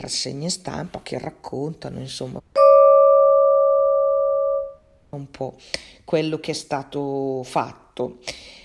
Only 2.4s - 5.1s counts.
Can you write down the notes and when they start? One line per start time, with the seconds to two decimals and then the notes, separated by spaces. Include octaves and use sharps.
2.56 C#5 D#5 D6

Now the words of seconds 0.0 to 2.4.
rassegne stampa che raccontano insomma